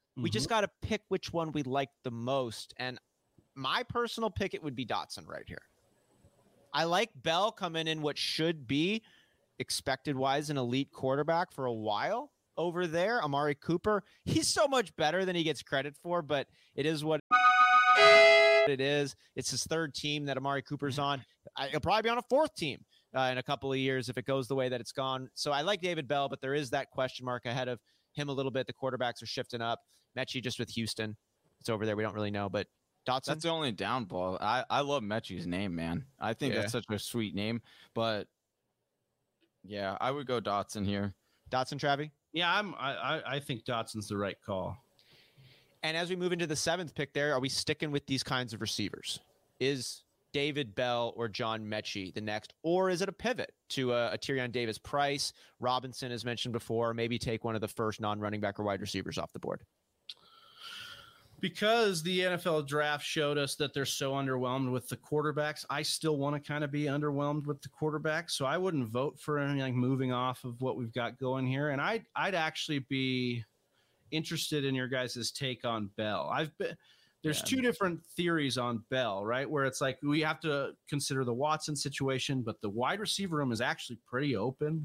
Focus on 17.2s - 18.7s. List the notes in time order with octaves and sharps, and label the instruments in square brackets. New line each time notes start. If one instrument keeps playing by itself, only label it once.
[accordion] F#5 D#6
[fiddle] G#4 E5